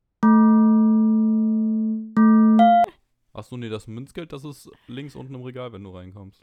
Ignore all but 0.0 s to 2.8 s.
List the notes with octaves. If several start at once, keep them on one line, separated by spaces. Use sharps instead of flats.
A3
A3
F5